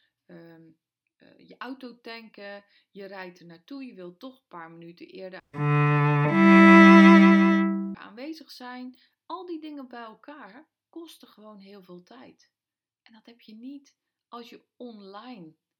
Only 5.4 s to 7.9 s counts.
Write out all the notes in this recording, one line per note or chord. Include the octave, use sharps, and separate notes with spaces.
D3
G3 E4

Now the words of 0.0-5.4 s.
um, uh, je auto tanken, je rijdt er naartoe, je wilt toch een paar minuten eerder